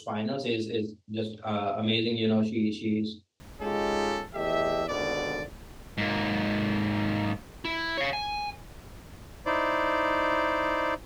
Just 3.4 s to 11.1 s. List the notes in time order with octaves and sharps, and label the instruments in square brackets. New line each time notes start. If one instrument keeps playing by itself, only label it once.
[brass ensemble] G#3 C#4 D#4 F4 G4 A4
E2 A3 G4 D#5 E5
G#1 D#2 B2 D3 D5
[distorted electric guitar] G#2 A#3
E4
C#5 F5
G#5
[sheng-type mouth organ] D#4 E4 C5 D5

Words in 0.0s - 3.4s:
finals is is just uh, amazing. You know, she she's